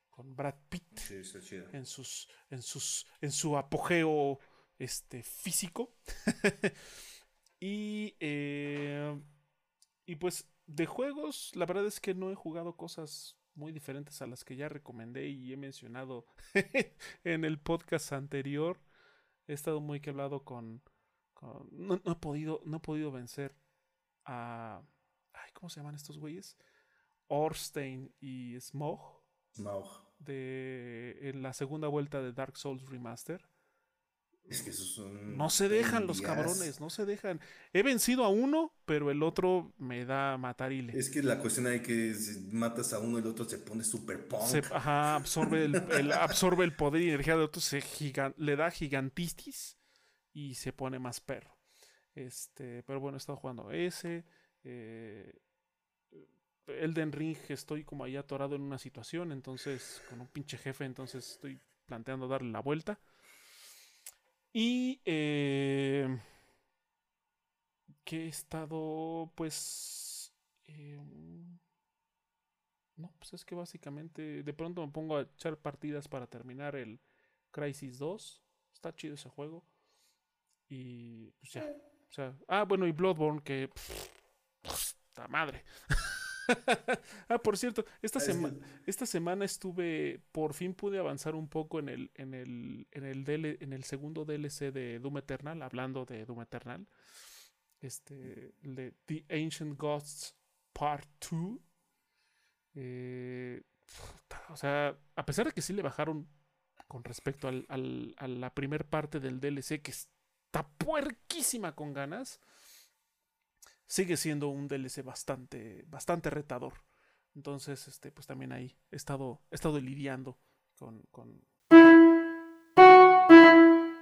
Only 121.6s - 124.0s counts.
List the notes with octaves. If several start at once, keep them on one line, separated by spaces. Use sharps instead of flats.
E4
F#4
E4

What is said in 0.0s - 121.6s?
con Brad Pitt sí, está chida. en sus en sus en su apogeo este, físico. y, eh, y pues de juegos, la verdad es que no he jugado cosas muy diferentes a las que ya recomendé y he mencionado en el podcast anterior. He estado muy que hablado con... no, he podido, no he podido vencer a... Ay, ¿Cómo se llaman estos güeyes? Orstein y Smog. Smog. De, en la segunda vuelta de Dark Souls Remaster. Es que esos son. No se dejan los cabrones, no se dejan. He vencido a uno, pero el otro me da matarile. Es que la cuestión hay que si matas a uno, el otro se pone super punk. ajá, absorbe el, absorbe el poder y energía del otro, se le da gigantistis y se pone más perro. Este, pero bueno, he estado jugando ese. Eh, Elden Ring estoy como ahí atorado en una situación, entonces, con un pinche jefe, entonces estoy planteando darle la vuelta. Y eh, que he estado, pues... Eh, no, pues es que básicamente de pronto me pongo a echar partidas para terminar el Crisis 2. Está chido ese juego. Y pues ya. O sea, ah, bueno, y Bloodborne que... Pff, madre. ah, por cierto, esta, semana esta semana estuve, por fin pude avanzar un poco en el, en el, en el, en el segundo DLC de Doom Eternal, hablando de Doom Eternal. Este, de The Ancient Gods Part 2. Eh, o sea, a pesar de que sí le bajaron con respecto al, a la primera parte del DLC, que está puerquísima con ganas sigue siendo un DLC bastante, bastante retador. Entonces, este, pues también ahí he estado, he estado lidiando con, con,